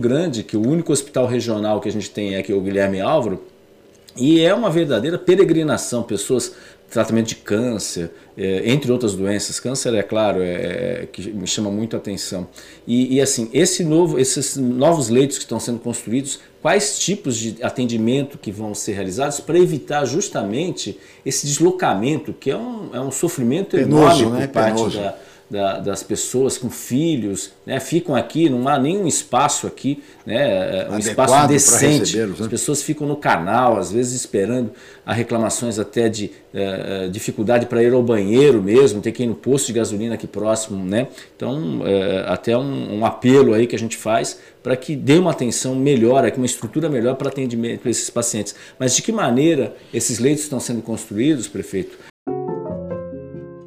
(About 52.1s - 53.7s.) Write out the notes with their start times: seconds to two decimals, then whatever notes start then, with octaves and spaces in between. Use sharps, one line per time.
52.27 C#3 F#4
52.48 F3 A4
52.65 D#5
52.69 F2 C#5
52.91 F2 C5
53.12 C#3
53.34 F3